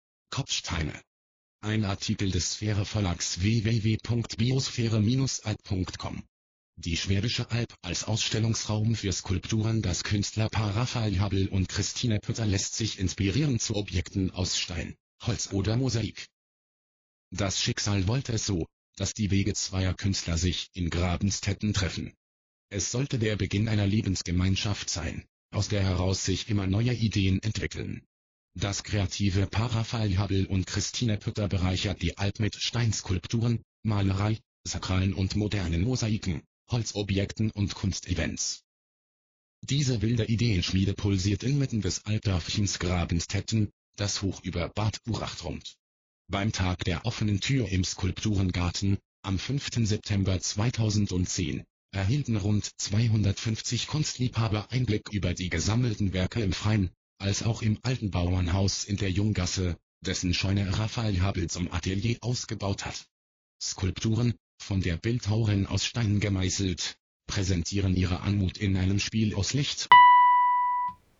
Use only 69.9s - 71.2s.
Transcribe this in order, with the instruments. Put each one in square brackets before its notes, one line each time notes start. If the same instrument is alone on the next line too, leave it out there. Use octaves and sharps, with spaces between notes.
[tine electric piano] B5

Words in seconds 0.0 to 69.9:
Kopfsteine. Ein Artikel des Sphäre Verlags www.biosphäre-alb.com Die Schwäbische Alb als Ausstellungsraum für Skulpturen Das Künstlerpaar Raphael Habel und Christine Pütter lässt sich inspirieren zu Objekten aus Stein, Holz oder Mosaik. Das Schicksal wollte es so, dass die Wege zweier Künstler sich in Grabenstetten treffen. Es sollte der Beginn einer Lebensgemeinschaft sein, aus der heraus sich immer neue Ideen entwickeln. Das kreative Paar Raphael Habel und Christine Pütter bereichert die Alp mit Steinskulpturen, Malerei, sakralen und modernen Mosaiken, Holzobjekten und Kunstevents. Diese wilde Ideenschmiede pulsiert inmitten des Altdörfchens Grabenstetten, das hoch über Bad Urach thront. Beim Tag der offenen Tür im Skulpturengarten, am 5. September 2010, erhielten rund 250 Kunstliebhaber Einblick über die gesammelten Werke im Freien, als auch im alten Bauernhaus in der Junggasse, dessen Scheune Raphael Habel zum Atelier ausgebaut hat. Skulpturen, von der Bildhauerin aus Stein gemeißelt, präsentieren ihre Anmut in einem Spiel aus Licht